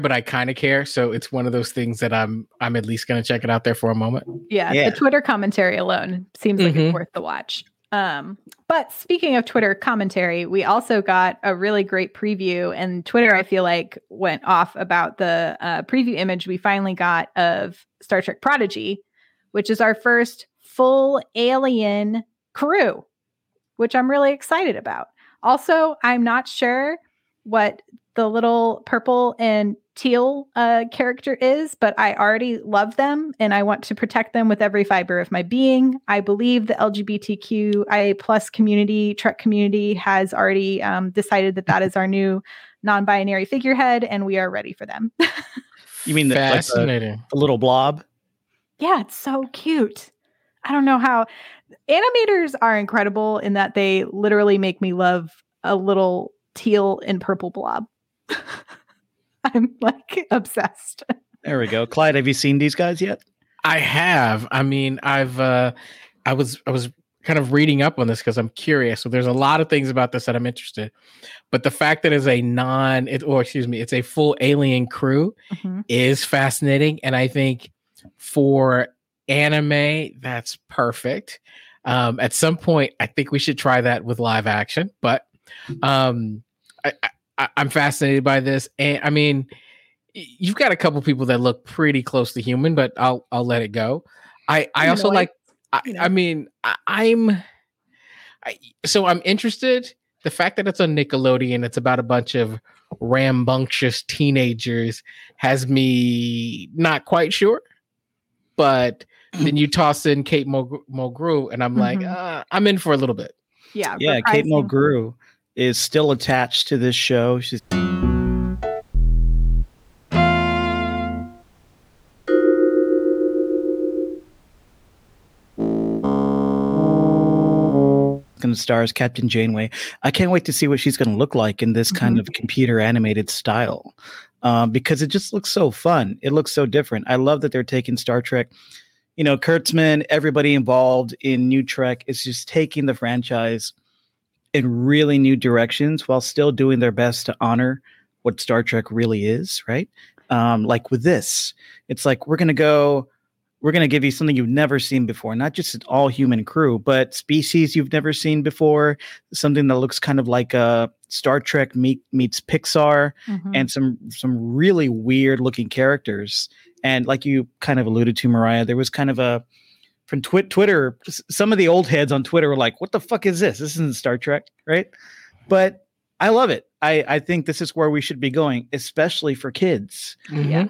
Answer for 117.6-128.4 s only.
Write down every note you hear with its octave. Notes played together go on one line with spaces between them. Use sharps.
F2 F#3
C#2 B2
A#1
A4 E5 F#5
E1
E2 A3 F4 F5
D#4 F4 F#4 A#4 C5
A1
C#2
D#3
C#3